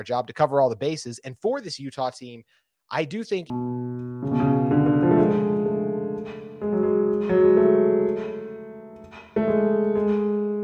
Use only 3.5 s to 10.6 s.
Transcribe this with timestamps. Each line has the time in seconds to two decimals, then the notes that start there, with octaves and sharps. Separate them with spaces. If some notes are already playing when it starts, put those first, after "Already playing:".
Already playing: B2
4.23 C#3
4.31 B2
4.40 C#3
4.71 D3
4.86 D3
5.02 F3
5.11 A3
5.18 G#3
5.66 A3
6.61 G#3
6.73 F#3
6.83 G#3
7.29 F#3
7.43 G#3
7.57 A3
9.36 A3
9.48 G#3
9.95 G#3